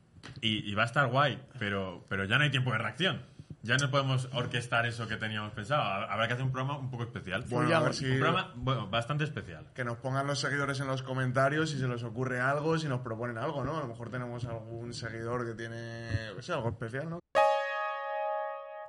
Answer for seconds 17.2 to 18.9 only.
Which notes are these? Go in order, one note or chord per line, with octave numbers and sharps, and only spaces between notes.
C#5 D#5 G#5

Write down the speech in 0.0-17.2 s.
y, y va a estar guay, pero, pero ya no hay tiempo de reacción. Ya no podemos orquestar eso que teníamos pensado. Habrá que hacer un programa un poco especial. Bueno, a ver si- Un programa, bueno, bastante especial. Que nos pongan los seguidores en los comentarios si se les ocurre algo, si nos proponen algo, ¿no? A lo mejor tenemos algún seguidor que tiene, qué sé, algo especial, ¿no?